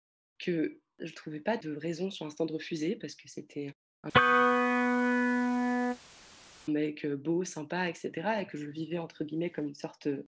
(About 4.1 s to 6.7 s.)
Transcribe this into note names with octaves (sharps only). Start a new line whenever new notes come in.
B3 B4 C#6 D#6 G6